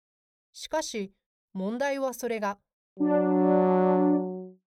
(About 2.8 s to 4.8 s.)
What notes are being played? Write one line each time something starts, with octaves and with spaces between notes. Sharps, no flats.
F#3 D4